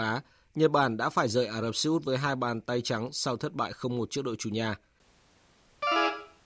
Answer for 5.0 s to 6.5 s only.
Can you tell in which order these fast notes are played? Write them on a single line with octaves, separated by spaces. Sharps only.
D5 F5 E4 G#4